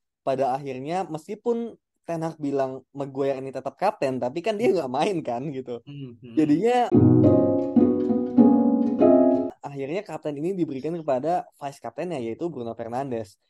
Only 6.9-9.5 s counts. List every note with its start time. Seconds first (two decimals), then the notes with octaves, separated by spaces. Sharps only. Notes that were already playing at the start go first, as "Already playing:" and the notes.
6.92 G#2 B2 E3 F#4
7.24 C#4 F4 C5 D#5
7.76 B3 D4 F#4
8.09 B3
8.37 G#3 A#3 B3 C#4 D4
8.99 C4 C#4 F4 G#4 D#5 E5